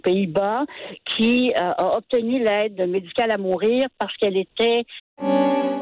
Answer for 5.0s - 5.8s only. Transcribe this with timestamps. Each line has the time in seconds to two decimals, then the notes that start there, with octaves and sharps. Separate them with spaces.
5.20 G3 B3 C#4 D4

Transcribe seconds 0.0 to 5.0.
Pays-Bas qui euh, a obtenu l'aide médicale à mourir parce qu'elle était